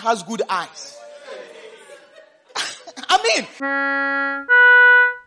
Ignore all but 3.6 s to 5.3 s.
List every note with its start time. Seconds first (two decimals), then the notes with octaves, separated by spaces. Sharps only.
3.61 C#4
4.49 B4